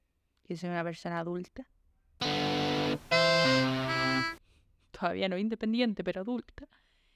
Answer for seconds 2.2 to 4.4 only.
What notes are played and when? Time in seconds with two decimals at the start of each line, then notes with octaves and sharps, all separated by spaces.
2.22 D3 B3
3.12 E3 C5 E5
3.45 C3
3.88 E4